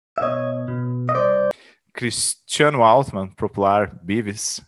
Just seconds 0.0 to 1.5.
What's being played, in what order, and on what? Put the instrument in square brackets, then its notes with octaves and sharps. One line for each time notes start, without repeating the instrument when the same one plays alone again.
[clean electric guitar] E5
B2 C#5 D#5
B2
D#5
C2 C5 D5